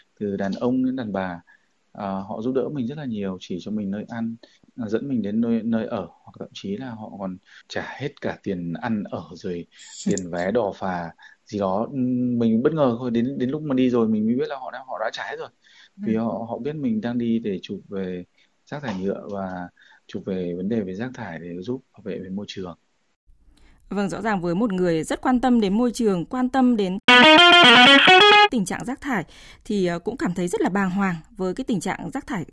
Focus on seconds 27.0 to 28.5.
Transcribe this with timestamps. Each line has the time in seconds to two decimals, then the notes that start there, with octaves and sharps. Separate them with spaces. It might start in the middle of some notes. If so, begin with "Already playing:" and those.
27.09 B3
27.24 D#4
27.38 F4
27.52 F4
27.64 B3
27.69 A#3
27.75 B3
27.87 C#4
28.08 F#4
28.21 G#4
28.32 G#4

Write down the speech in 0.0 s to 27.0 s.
từ đàn ông đến đàn bà uh, họ giúp đỡ mình rất là nhiều chỉ cho mình nơi ăn ờ, dẫn mình đến nơi nơi ở hoặc thậm chí là họ còn trả hết cả tiền ăn ở rồi tiền vé đò phà gì đó. Mình bất ngờ thôi đến đến lúc mà đi rồi mình mới biết là họ đã họ đã trả hết rồi vì ừ. họ họ biết mình đang đi để chụp về rác thải nhựa và chụp về vấn đề về rác thải để giúp bảo vệ về môi trường Vâng, rõ ràng với một người rất quan tâm đến môi trường, quan tâm đến